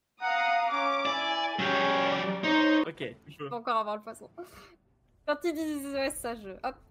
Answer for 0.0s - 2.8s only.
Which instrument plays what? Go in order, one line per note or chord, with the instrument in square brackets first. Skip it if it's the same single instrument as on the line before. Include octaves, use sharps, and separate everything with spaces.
[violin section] F5 A#5 D#6 [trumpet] F#5
[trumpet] C#4 [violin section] D6
[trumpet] E4 [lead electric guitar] D5 [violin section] G#5
[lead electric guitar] F#3 G4 [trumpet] C#4 [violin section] G#4
[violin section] D5
[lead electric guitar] D#4 [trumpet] C5 [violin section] C#5 A#5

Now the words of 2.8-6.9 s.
Ok. Je peux encore avoir le poisson. Quand ils disent ouais, ça, je, hop,